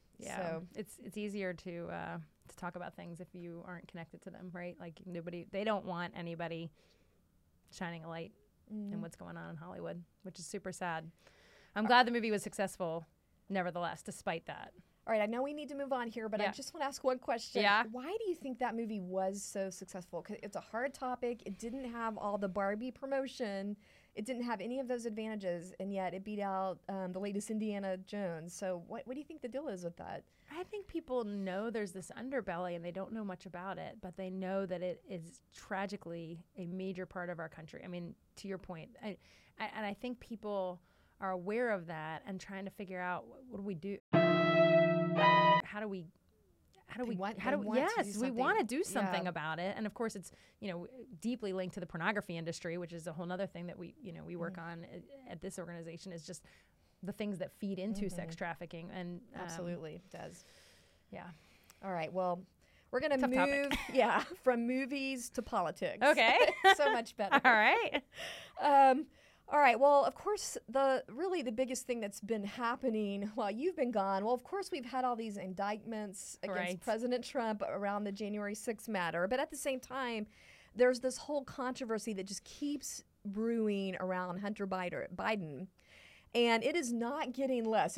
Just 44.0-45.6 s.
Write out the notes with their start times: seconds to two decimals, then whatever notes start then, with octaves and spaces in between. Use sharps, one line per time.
44.14 D#3 F3 D#4 E5
45.16 D#5 B5